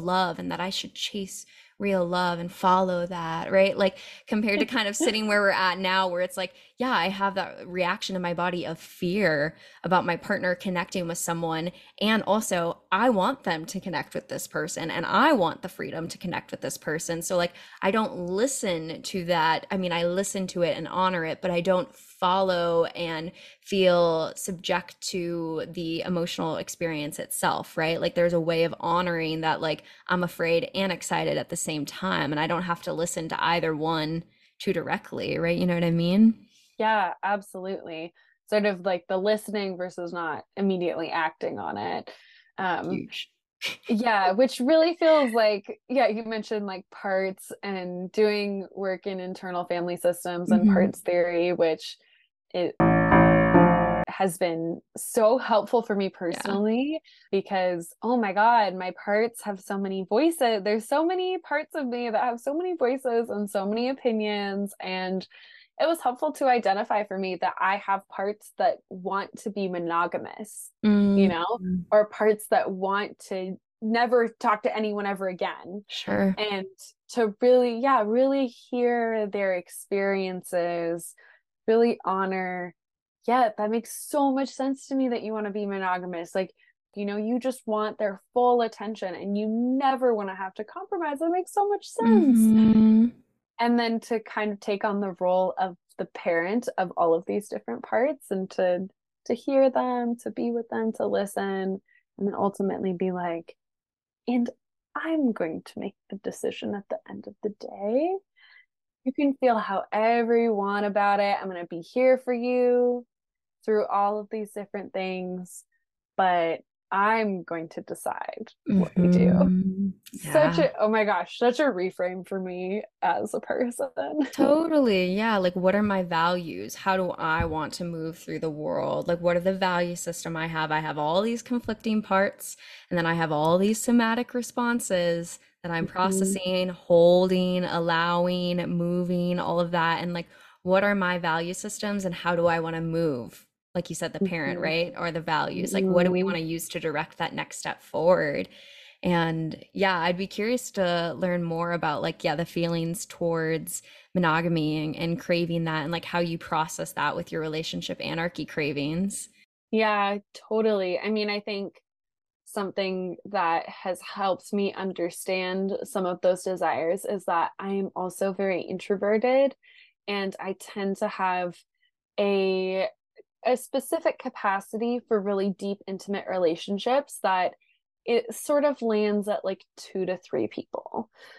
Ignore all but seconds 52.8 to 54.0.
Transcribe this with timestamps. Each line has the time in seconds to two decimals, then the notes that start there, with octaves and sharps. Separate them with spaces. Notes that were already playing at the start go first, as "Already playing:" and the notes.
Already playing: A1
53.11 A1
53.54 F3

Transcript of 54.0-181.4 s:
has been so helpful for me personally because oh my god my parts have so many voices there's so many parts of me that have so many voices and so many opinions and it was helpful to identify for me that I have parts that want to be monogamous, mm-hmm. you know, or parts that want to never talk to anyone ever again. Sure. And to really, yeah, really hear their experiences, really honor, yeah, that makes so much sense to me that you want to be monogamous. Like, you know, you just want their full attention and you never want to have to compromise. That makes so much sense. Mm-hmm. And then to kind of take on the role of the parent of all of these different parts and to to hear them, to be with them, to listen, and then ultimately be like, and I'm going to make the decision at the end of the day. You can feel however you want about it. I'm going to be here for you through all of these different things, but I'm going to decide what mm-hmm. we do. Mm-hmm. Yeah. Such a oh my gosh, such a reframe for me as a person. totally. Yeah, like what are my values? How do I want to move through the world? Like what are the value system I have? I have all these conflicting parts and then I have all these somatic responses that I'm mm-hmm. processing, holding, allowing, moving, all of that and like what are my value systems and how do I want to move like you said the parent mm-hmm. right or the values like what do we want to mm-hmm. use to direct that next step forward and yeah i'd be curious to learn more about like yeah the feelings towards monogamy and, and craving that and like how you process that with your relationship anarchy cravings yeah totally i mean i think something that has helped me understand some of those desires is that I am also very introverted and I tend to have a a specific capacity for really deep intimate relationships that it sort of lands at like two to three people.